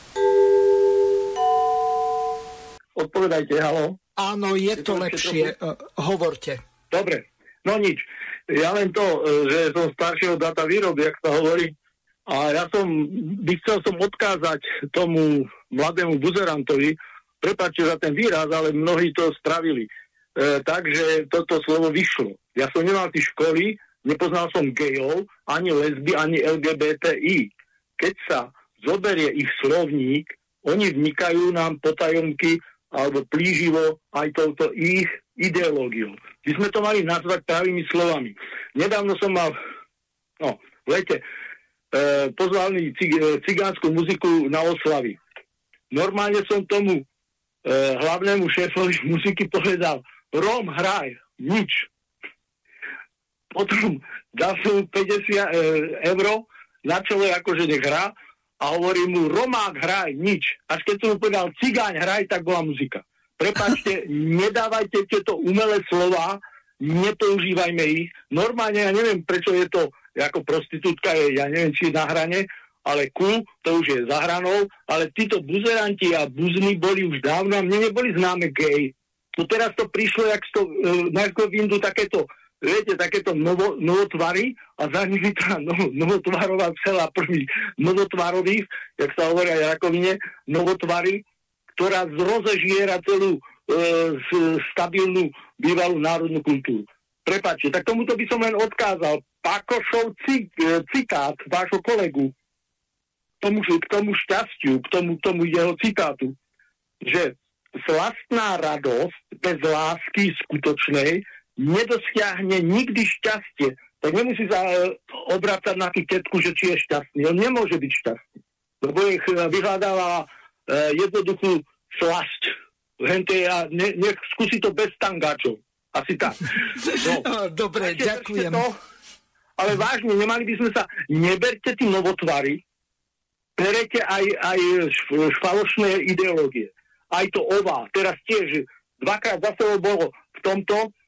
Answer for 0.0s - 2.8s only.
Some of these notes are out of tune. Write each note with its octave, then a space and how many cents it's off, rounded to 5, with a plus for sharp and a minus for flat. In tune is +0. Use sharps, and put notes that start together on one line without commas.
G4 +30 B4 -20 A5 +0
A4 +35 F#5 +0 B5 +40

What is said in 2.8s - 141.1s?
Odpovedajte, halo. Áno, je, je to, to lepšie. lepšie. Hovorte. Dobre, no nič. Ja len to, e, že som staršieho data výroby, jak sa hovorí, a ja som, by chcel som odkázať tomu mladému buzerantovi, prepáčte za ten výraz, ale mnohí to stravili. E, takže toto slovo vyšlo. Ja som nemal tie školy, nepoznal som gejov, ani lesby, ani LGBTI. Keď sa zoberie ich slovník, oni vnikajú nám potajomky alebo plíživo aj touto ich ideológiou. My sme to mali nazvať pravými slovami. Nedávno som mal, no, v lete, e, pozvalný cig, e, cigánsku muziku na oslavy. Normálne som tomu e, hlavnému šéfovi muziky povedal, Rom, hraj, nič. Potom dal som 50 e, eur na čele, akože nech hrá a hovorí mu, Romák, hraj, nič. Až keď som mu povedal, cigáň, hraj, tak bola muzika. Prepačte, nedávajte tieto umelé slova, nepoužívajme ich. Normálne, ja neviem, prečo je to ako prostitútka je, ja neviem, či na hrane, ale ku, to už je za hranou, ale títo buzeranti a buzny boli už dávno a mne neboli známe gej. No teraz to prišlo, jak to, e, na Vindu takéto viete, takéto novo, novotvary a za nimi tá no, novotvarová celá prvý novotvarových, jak sa hovorí aj rakovine, novotvary, ktorá zrozežiera celú e, stabilnú bývalú národnú kultúru. Prepačte, tak tomuto by som len odkázal. Pakošov e, citát vášho kolegu k tomu, k tomu šťastiu, k tomu, tomu jeho citátu, že slastná radosť bez lásky skutočnej nedosiahne nikdy šťastie. Tak nemusí sa e, obrácať na tetku, že či je šťastný. On nemôže byť šťastný. Lebo ich vyhľadáva e, jednoduchú slasť. Hente a ne, nech skúsi to bez tangáčov. Asi tak. No. Dobre, ďakujem. To, ale vážne, nemali by sme sa, neberte tí novotvary, berete aj, aj falošné ideológie. Aj to OVA, teraz tiež dvakrát za sebou bolo v tomto,